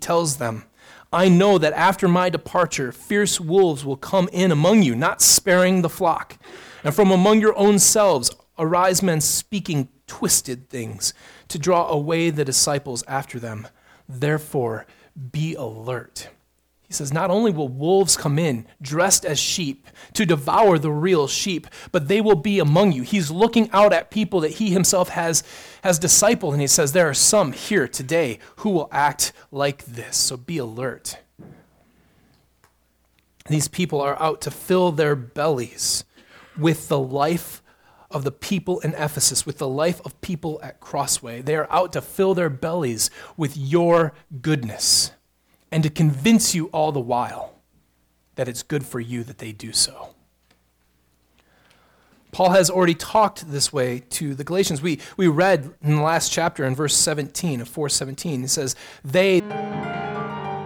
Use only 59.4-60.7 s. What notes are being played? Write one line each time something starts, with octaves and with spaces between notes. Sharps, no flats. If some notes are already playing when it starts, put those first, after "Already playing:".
Already playing: G#3
D3 G5
F2 G5
F5
G#3 G5
G#5
D3 D6
A#5
G2
G5